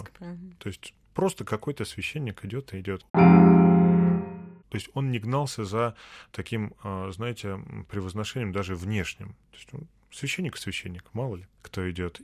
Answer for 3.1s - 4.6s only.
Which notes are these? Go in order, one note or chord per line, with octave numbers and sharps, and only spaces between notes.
F2 G#2 C3 F5 D7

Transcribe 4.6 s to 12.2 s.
То есть он не гнался за таким, э, знаете, превозношением даже внешним. То есть он священник священник, мало ли кто идет.